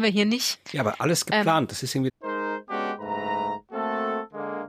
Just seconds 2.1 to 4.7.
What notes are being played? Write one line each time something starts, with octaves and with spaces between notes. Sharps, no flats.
G#3 D#4 A#4 C5
G#3 B3 C#4 D4 F#4 G4
F#1 G#2 A3 B4 A#5
A3 A#3 C4 F#4 A4
D3 G#3 A#3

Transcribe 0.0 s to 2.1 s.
wir hier nicht. Ja, aber alles ähm, geplant. Ähm, das ist irgendwie